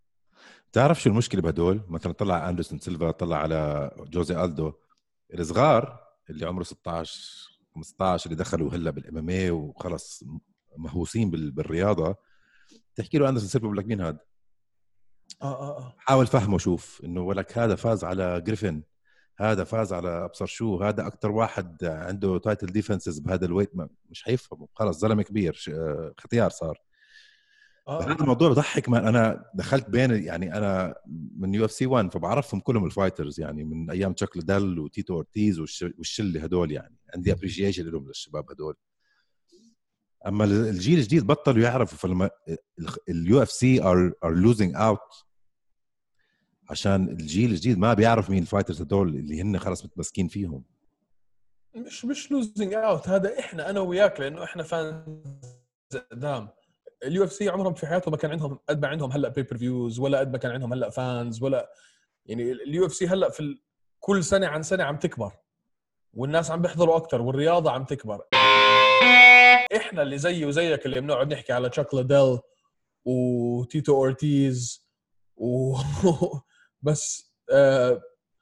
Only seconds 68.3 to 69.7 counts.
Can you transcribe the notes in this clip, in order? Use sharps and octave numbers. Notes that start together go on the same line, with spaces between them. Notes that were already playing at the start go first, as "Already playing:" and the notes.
C5 A#5
B3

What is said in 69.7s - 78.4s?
إحنا اللي زيي وزيك اللي بنقعد نحكي على تشاك ليدل وتيتو اورتيز و بس آه